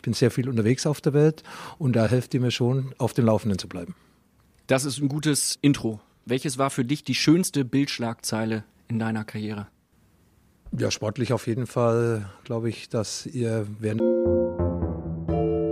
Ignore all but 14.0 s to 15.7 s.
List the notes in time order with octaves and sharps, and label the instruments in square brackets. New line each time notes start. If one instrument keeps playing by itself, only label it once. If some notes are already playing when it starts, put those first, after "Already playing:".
Already playing: [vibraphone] A#3 F4 C5
[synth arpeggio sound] F2
F2
E2
E2
[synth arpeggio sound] E2 [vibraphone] E4 A4 D5 F5